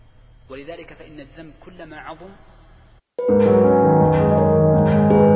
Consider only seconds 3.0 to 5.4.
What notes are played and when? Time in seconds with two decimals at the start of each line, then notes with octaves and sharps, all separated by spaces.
3.19 B4
3.28 G#2 A#4
3.46 F#3 G#4 B4
3.64 C#4
3.83 D#3
4.01 F#2
4.19 G#3
4.31 D#5
4.37 D#4 A#4 C#5
4.56 D#3
4.74 G#2
4.92 G#3
5.10 G#2 G#4 B4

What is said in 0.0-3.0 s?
ولذلك فإن الذنب كلما عظم